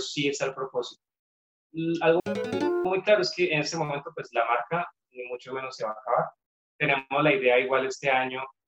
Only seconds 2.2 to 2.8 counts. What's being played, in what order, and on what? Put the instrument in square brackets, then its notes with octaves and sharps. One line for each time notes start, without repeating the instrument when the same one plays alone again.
[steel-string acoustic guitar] G#3 [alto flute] C#5
[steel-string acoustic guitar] A3 [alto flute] B4
[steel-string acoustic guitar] B3
[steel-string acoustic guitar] C#4 [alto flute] F#4
[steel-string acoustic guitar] D4 [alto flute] F4